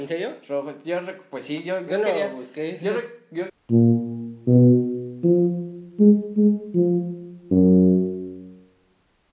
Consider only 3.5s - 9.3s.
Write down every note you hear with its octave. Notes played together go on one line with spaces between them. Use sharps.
A#2
B2
F3
G#3
G#3
F3
F#2